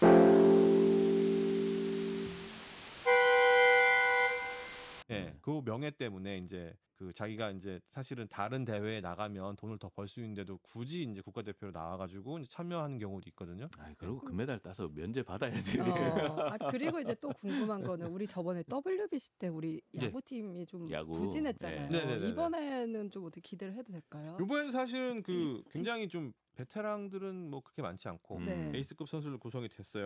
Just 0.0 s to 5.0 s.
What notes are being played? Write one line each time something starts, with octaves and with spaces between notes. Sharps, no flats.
F3 A3 C#4 G4
B4 G5 C6